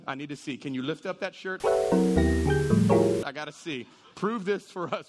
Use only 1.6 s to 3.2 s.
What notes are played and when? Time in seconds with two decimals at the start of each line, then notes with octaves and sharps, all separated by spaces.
1.64 G4 A4 B4 C#5 E5 F#5
1.92 F#3 C4 E4 A#4
2.16 D#2 B3 E4 G4 A#6
2.46 D3 G4 G#4 G6
2.70 A2 F3 G3 A3
2.89 E4 F4 G4 G#4 A#4 C#5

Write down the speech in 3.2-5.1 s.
I got to see. Prove this for us.